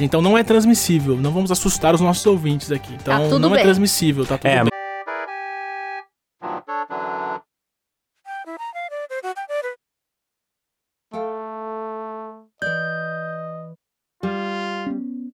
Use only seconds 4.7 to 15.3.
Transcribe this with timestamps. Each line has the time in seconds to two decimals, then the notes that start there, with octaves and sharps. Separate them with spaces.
4.71 G4 D5
5.07 E4 G#4 A#4 B4 D5
5.27 G4 G#5
6.42 G2 A#2 D#3 F3 F#3
6.68 D4 A4 C#5
6.90 F#2 D3 E3 F#3 D4
8.26 G5
8.46 E4
8.58 A#5
8.74 F5
8.90 D5
9.10 C5
9.23 F#4
9.36 G5
9.49 D5
9.63 B4
11.13 A3 A4 F5 G5
12.62 E3 D5 D#5 G6
14.23 G3 F4
14.86 B3 C#4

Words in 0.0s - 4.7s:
Então não é transmissível. Não vamos assustar os nossos ouvintes aqui. Então Tá não é bem. transmissível, tá tudo É, bem.